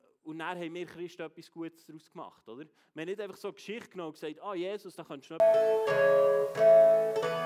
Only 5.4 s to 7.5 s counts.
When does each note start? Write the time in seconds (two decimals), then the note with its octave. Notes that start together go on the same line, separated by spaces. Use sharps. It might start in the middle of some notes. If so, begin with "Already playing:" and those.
Already playing: E3 A3 C#4
5.54 A4
5.87 C#3 E3 G#3 C#5
6.55 E3 A3 C#4
7.16 A4
7.22 E3 B3 B4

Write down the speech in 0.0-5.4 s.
und dann haben wir Christen etwas Gutes daraus gemacht. Oder? Wir haben nicht einfach so eine Geschichte genommen gesagt, ah, Jesus, da kannst du noch